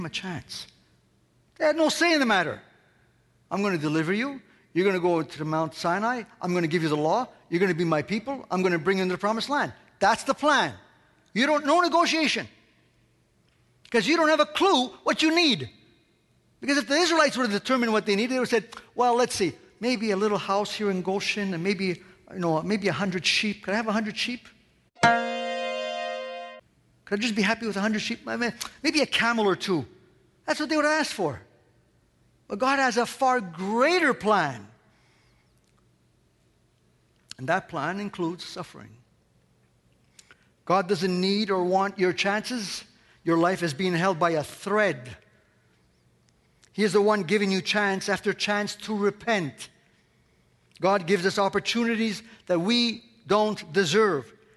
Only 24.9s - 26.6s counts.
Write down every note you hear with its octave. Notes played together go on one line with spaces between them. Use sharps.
A#3 C5 D#5 F5